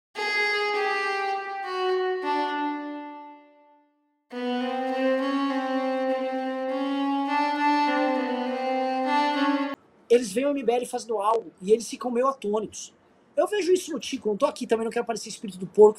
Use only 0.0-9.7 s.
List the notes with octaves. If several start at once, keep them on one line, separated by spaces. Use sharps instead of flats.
G#4
G4
F#4
D4
B3
C4
C4
C#4
C4
C4
C#4
D4
D4
C4
B3
C4
D4
C#4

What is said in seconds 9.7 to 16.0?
eles veem o MBL fazendo algo e eles ficam meio atônitos. Eu vejo isso no Tico, não tô aqui também, não quero parecer espírito do porco